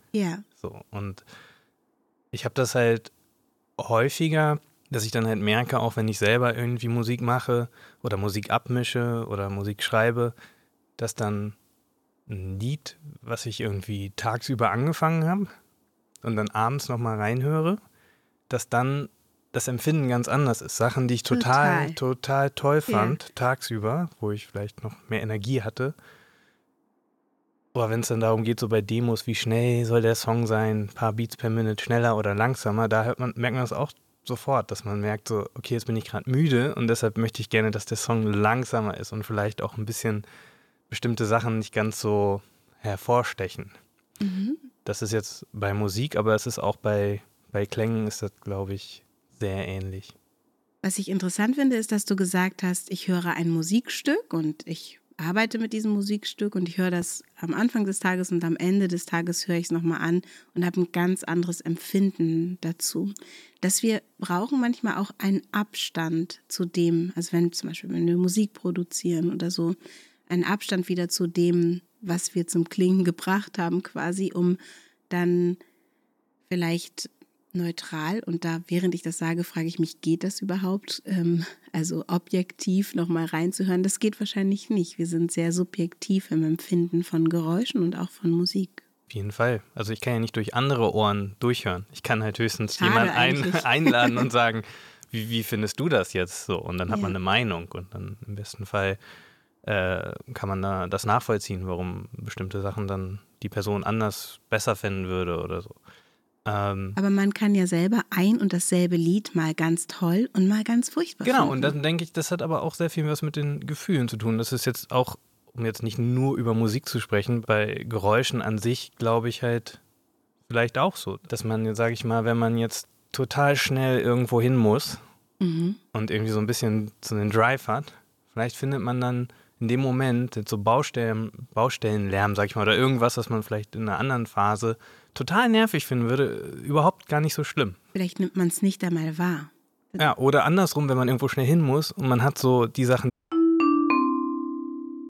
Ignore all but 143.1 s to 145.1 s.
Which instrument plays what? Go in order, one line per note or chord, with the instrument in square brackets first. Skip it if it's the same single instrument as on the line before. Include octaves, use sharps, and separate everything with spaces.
[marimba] E4
D4
C4